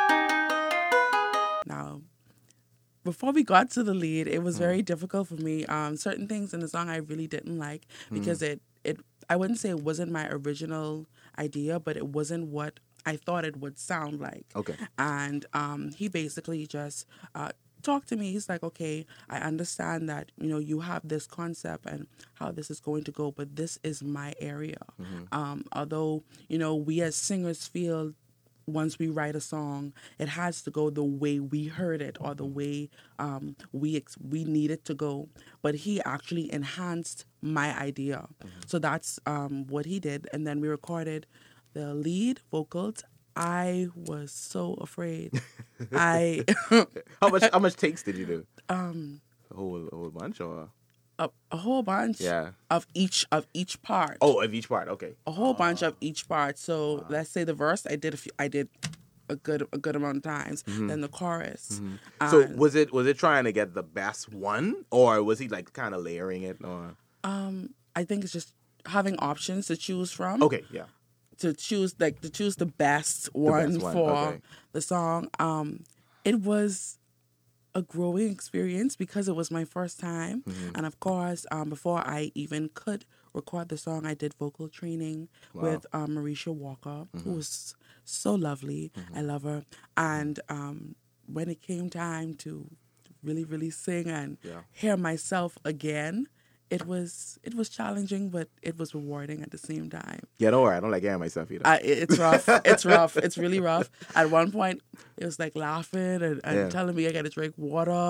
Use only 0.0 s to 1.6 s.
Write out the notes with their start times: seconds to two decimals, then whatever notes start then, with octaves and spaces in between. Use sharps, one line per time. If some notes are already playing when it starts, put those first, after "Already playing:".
Already playing: G4 G#5
0.09 D#4
0.29 D#4
0.50 D#5
0.71 F4
0.92 B4
1.13 G#4
1.33 D#5